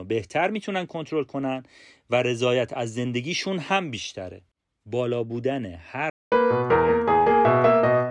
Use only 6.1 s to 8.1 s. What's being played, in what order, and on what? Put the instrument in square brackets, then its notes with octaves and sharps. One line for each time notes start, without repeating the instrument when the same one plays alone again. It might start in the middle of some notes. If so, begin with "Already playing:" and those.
[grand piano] A#3 B4
B2
E2 A#4
A#3
E2 G#4
A#3 G#4
B2 E5
A#3 E5
B2 D#5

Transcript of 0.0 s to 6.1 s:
رو بهتر می‌تونن کنترل کنن و رضایت از زندگیشون هم بیشتره. بالا بودن هر